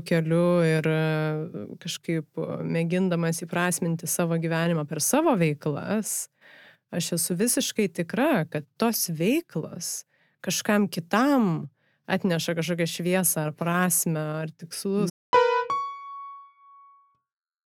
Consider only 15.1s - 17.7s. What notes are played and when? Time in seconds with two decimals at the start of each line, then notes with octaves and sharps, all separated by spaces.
15.33 A#4 B4 B5
15.70 C#6